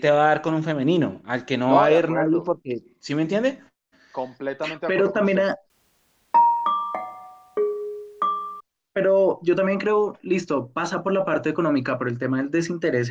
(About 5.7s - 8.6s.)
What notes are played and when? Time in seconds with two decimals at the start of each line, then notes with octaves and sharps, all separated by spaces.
6.34 A#5
6.66 D6
6.95 F#5
7.57 G#4
8.22 D6